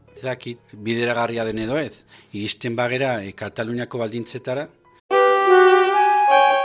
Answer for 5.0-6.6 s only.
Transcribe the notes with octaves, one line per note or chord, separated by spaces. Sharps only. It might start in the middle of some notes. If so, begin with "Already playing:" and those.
G4 B4
F#4
G#5
C#5 G5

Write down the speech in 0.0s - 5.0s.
ezakit bideragarria den edo ez. Iristen bagera e, Kataluniako baldintzetara,